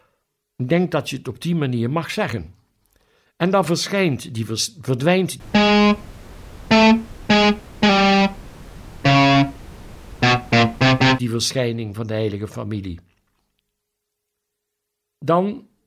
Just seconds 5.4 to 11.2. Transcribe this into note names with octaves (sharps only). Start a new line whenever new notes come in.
G#3
A3
G#3
G#3
G3
C#3
B2
A#2
C3
C3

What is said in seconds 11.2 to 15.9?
die verschijning van de heilige familie. Dan